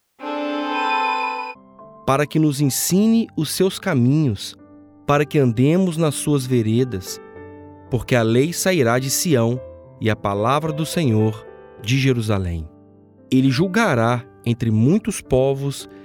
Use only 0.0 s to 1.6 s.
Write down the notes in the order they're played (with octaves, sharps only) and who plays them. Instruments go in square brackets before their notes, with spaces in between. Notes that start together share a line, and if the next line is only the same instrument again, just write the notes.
[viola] C4 A4 [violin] D4 G#4
[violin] B4 D#7